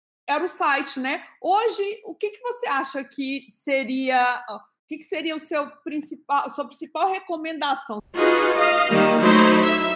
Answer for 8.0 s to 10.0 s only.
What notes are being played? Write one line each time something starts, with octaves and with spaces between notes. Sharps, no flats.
D#4 F4 F#4 G#4 B4
D#5 F5
D#3 G3 A#3
F#3 A3 D#4 E4 C5
E5